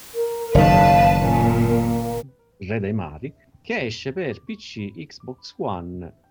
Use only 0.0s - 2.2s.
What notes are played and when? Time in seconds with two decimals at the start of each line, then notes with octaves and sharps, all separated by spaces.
0.14 A#4
0.55 F#1 D#3 B4 F5 A5
1.19 A#2 C#4
1.62 A#3